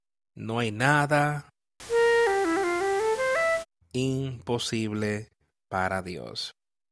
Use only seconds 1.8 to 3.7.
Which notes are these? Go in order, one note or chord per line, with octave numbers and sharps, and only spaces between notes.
A#4
G4
E4
G4
F4
G4
A4
C5
E5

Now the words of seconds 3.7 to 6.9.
imposible para Dios.